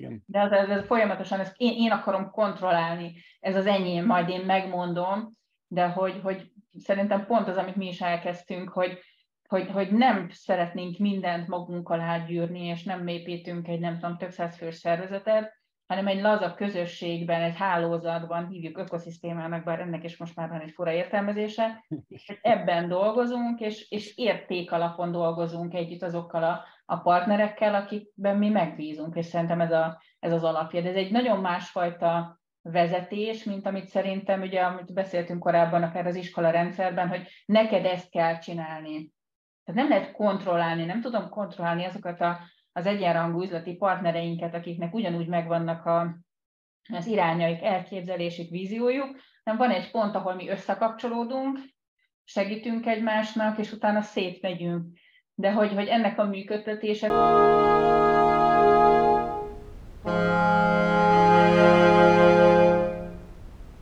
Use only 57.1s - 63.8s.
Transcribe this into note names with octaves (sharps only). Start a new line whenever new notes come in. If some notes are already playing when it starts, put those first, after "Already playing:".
Already playing: D#3 A#3 F4 G#4
G#2 F3 G#3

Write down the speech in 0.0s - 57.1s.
igen. De ez, ez, ez folyamatosan, ezt én, én akarom kontrollálni, ez az enyém, majd én megmondom, de hogy, hogy szerintem pont az, amit mi is elkezdtünk, hogy, hogy, hogy nem szeretnénk mindent magunk alá gyűrni, és nem építünk egy nem tudom, több száz fős szervezetet, hanem egy laza közösségben, egy hálózatban hívjuk ökoszisztémának, bár ennek is most már van egy fura értelmezése, és ebben dolgozunk, és, és érték alapon dolgozunk együtt azokkal a, a partnerekkel, akikben mi megbízunk, és szerintem ez, a, ez az alapja. De ez egy nagyon másfajta vezetés, mint amit szerintem, ugye, amit beszéltünk korábban, akár az iskola rendszerben, hogy neked ezt kell csinálni. Tehát nem lehet kontrollálni, nem tudom kontrollálni azokat a, az egyenrangú üzleti partnereinket, akiknek ugyanúgy megvannak a, az irányaik, elképzelésük, víziójuk, hanem van egy pont, ahol mi összekapcsolódunk, segítünk egymásnak, és utána szétmegyünk. De hogy, hogy ennek a működtetése